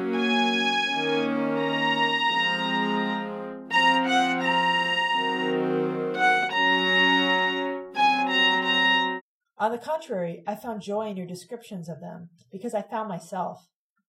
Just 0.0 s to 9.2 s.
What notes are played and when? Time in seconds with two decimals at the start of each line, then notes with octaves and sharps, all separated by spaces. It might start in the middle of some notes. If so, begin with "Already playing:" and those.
Already playing: F#3 A#3 C#4
0.17 G#5
0.88 D#3 A#3 C#4
1.59 A#5
2.29 F3 G#3 C4
3.71 F3 C4 A#5
4.07 F#5
4.42 A#5
5.13 D#3 F#3 C4
6.19 F#5
6.54 F#3 C#4 A#5
7.96 F#3 C4 G#5
8.31 A#5
8.66 A#5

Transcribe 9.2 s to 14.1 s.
On the contrary, I found joy in your descriptions of them, because I found myself.